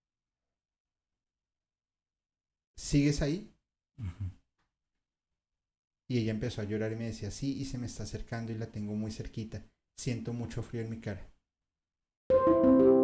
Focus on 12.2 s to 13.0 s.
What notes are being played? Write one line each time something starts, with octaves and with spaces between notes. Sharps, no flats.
C5
E4
C4
G4